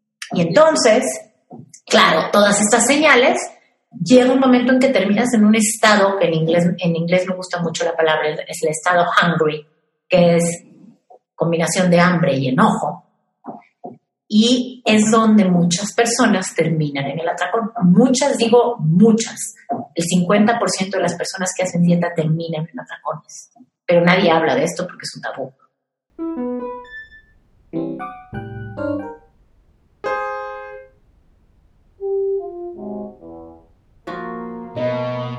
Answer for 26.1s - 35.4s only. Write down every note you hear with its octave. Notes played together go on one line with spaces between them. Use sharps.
E4
B3
B4
A6
E3 G3 C4 C#4
F#5 D6 D#6
C2 A2 G3 G5 F#6
G2 D4 D#4 C5 C#5 F6
A#4 G5
G#4 C5
G4
F4
G#2 C3 F#3 G#3
E2
F3 A#3 F4 F#4
B2 D#5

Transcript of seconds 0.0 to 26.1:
Y entonces, claro, todas estas señales, llega un momento en que terminas en un estado que en inglés, en inglés me gusta mucho la palabra, es el estado hungry, que es combinación de hambre y enojo. Y es donde muchas personas terminan en el atracón. Muchas, digo muchas. El 50% de las personas que hacen dieta terminan en atracones. Pero nadie habla de esto porque es un tabú.